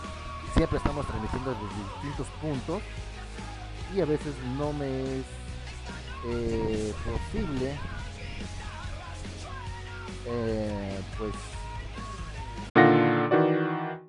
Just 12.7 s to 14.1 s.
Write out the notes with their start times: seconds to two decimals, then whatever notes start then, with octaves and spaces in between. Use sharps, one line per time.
12.75 A#2 D3 D#3 F4 F#5 A#6
13.31 D#3 E3 F#4 D5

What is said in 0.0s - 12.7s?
siempre estamos transmitiendo desde distintos puntos. Y a veces no me es eh, posible eh, pues